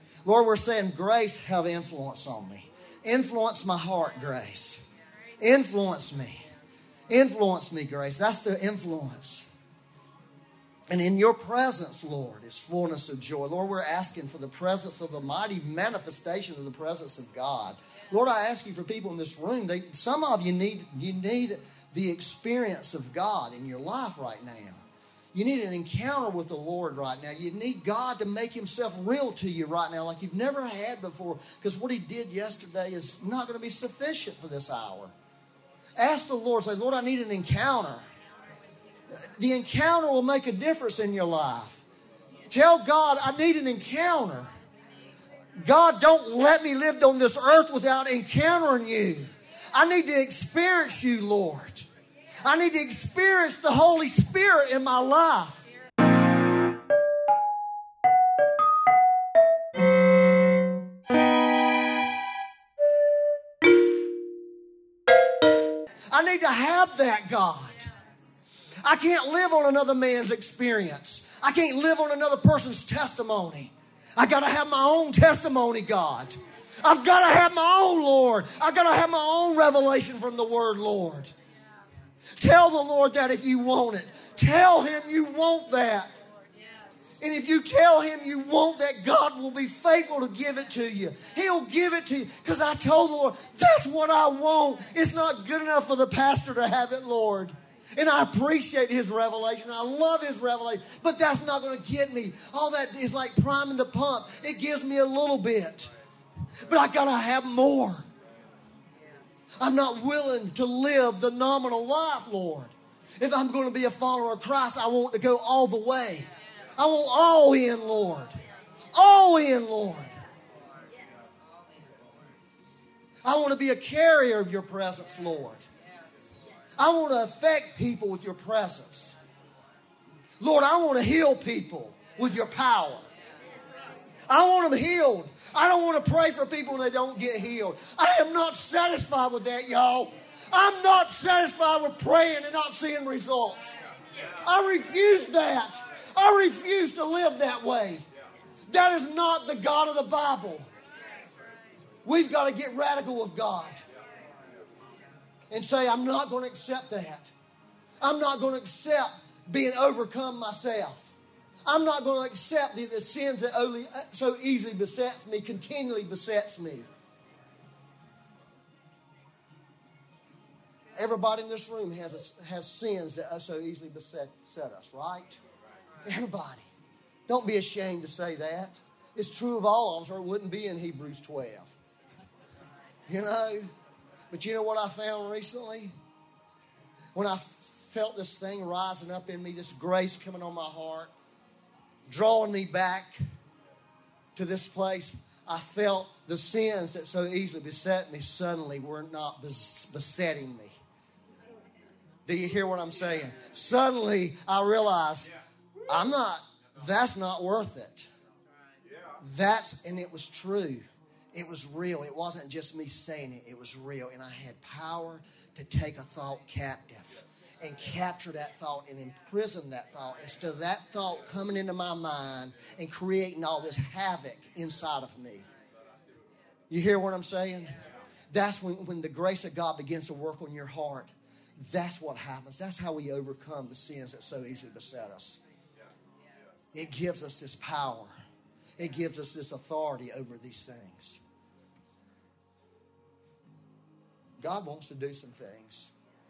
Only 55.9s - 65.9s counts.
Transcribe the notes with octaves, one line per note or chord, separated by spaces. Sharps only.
A#2 F3 C4 D#4
D5
G#5
F#5
D5
D#6
F#5
E5
F#3 C5
B3 D#4 G5 G#5 B5
D5
D#4 F4 A#4
B4 C5 E5 F5
D#4 A#4 D#5